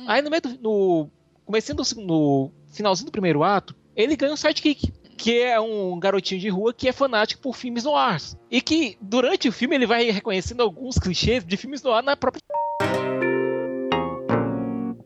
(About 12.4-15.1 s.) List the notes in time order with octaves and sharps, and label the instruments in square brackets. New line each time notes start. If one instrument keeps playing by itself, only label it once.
[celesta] D5 A#5
[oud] C3 E3 [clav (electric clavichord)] G3 D#4
[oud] C3 [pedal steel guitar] D#5 E5 C6
[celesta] F4 A6 D7 [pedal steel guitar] A4 A#4 A#5
[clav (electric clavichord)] E2 G#4 A#5 [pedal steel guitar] C#6
[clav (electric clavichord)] A#1 A#2 D3 [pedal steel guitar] F#3 A#3 C#4